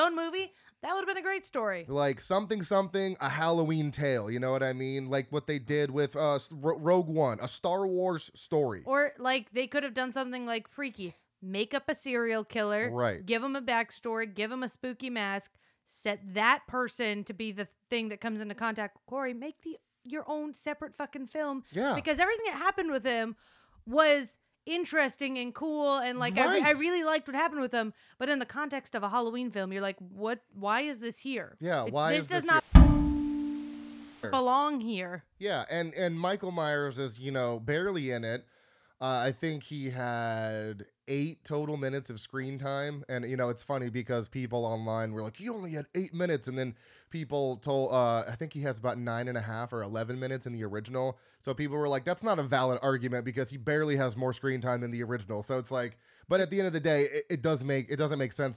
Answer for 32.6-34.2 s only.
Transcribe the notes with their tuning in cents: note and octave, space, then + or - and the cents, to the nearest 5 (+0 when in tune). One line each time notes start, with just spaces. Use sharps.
A#3 +0 D4 +0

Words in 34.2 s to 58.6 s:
here? belong here Yeah, and and Michael Myers is you know barely in it. Uh, I think he had eight total minutes of screen time, and you know it's funny because people online were like, "He only had eight minutes," and then people told, uh, I think he has about nine and a half or eleven minutes in the original. So people were like, "That's not a valid argument because he barely has more screen time than the original." So it's like, but at the end of the day, it, it does make it doesn't make sense